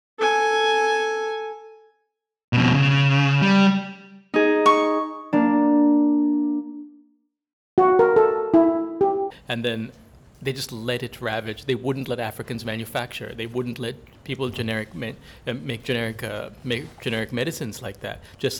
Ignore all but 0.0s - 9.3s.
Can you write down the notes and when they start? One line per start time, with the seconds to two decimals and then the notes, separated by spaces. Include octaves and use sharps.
0.19 A4 G#5
2.53 F2 B2
2.74 C#3
3.42 G3
4.34 D#4 G#4
4.66 C#6
5.33 A#3 D4
7.78 F#4
7.99 A#4
8.16 A4
8.54 E4
9.01 G4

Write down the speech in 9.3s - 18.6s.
and then they just let it ravage. They wouldn't let Africans manufacture. They wouldn't let people generic uh, make generic uh, make generic medicines like that, just